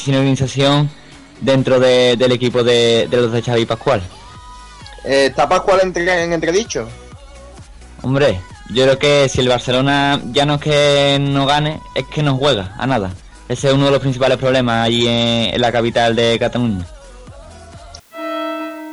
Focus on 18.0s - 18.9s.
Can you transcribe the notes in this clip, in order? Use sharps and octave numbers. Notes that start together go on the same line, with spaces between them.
D#4 E5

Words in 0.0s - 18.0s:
sin organización dentro del equipo de, los de Xavi Pascual. Eh, ¿Está Pascual entre, en entredicho? Hombre, yo creo que si el Barcelona ya no es que no gane, es que no juega a nada. Ese es uno de los principales problemas allí en, la capital de Cataluña.